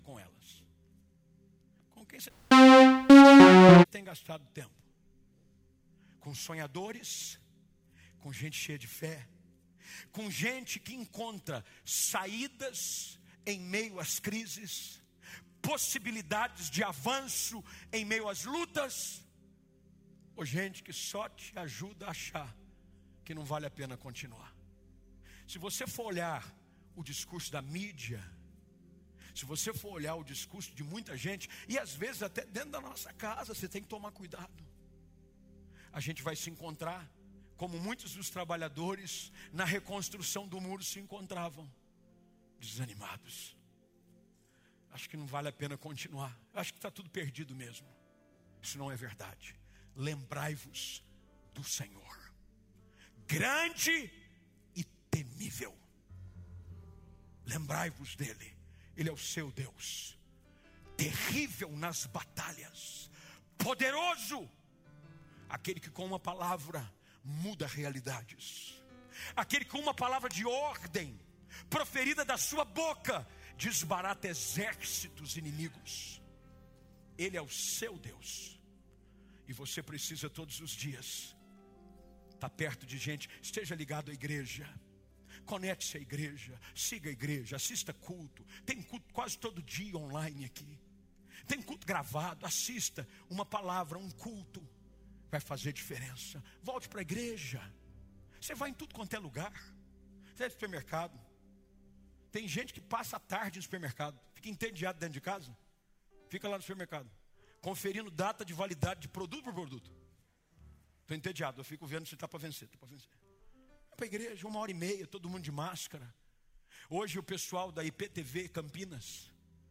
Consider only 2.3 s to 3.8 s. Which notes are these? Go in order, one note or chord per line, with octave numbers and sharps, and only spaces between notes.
C4
C#4
C#4
F#3
F3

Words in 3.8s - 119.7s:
tem gastado tempo? Com sonhadores, com gente cheia de fé, com gente que encontra saídas em meio às crises, possibilidades de avanço em meio às lutas, ou gente que só te ajuda a achar que não vale a pena continuar. Se você for olhar o discurso da mídia, se você for olhar o discurso de muita gente, e às vezes até dentro da nossa casa, você tem que tomar cuidado. A gente vai se encontrar como muitos dos trabalhadores na reconstrução do muro se encontravam, desanimados. Acho que não vale a pena continuar. Acho que está tudo perdido mesmo. Isso não é verdade. Lembrai-vos do Senhor, grande e temível. Lembrai-vos dele, ele é o seu Deus, terrível nas batalhas, poderoso, aquele que com uma palavra muda realidades. Aquele com uma palavra de ordem, proferida da sua boca, desbarata exércitos inimigos. Ele é o seu Deus. E você precisa todos os dias estar perto de gente, esteja ligado à igreja. Conecte-se à igreja, siga a igreja, assista culto. Tem culto quase todo dia online aqui. Tem culto gravado, assista uma palavra, um culto vai fazer diferença. Volte para a igreja. Você vai em tudo quanto é lugar. Você é no supermercado. Tem gente que passa a tarde no supermercado, fica entediado dentro de casa, fica lá no supermercado, conferindo data de validade de produto por produto. Estou entediado, eu fico vendo se está para vencer. Tá para vencer. Para a igreja, uma hora e meia, todo mundo de máscara. Hoje o pessoal da IPTV Campinas,